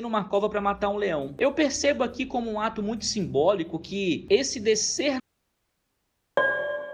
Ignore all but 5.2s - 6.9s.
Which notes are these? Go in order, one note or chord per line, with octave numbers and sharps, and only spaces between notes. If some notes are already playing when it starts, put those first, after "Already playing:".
D5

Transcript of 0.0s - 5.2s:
numa cova para matar um leão. Eu percebo aqui como um ato muito simbólico que esse descer